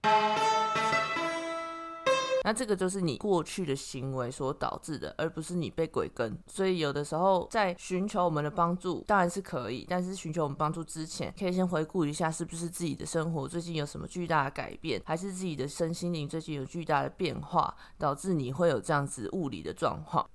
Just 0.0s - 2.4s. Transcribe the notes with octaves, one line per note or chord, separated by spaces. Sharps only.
G#3
A4
A3
E5
E4
C5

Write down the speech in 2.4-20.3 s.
那这个就是你过去的行为所导致的，而不是你被鬼跟。所以有的时候在寻求我们的帮助，当然是可以，但是寻求我们帮助之前，可以先回顾一下，是不是自己的生活最近有什么巨大的改变，还是自己的身心灵最近有巨大的变化，导致你会有这样子物理的状况。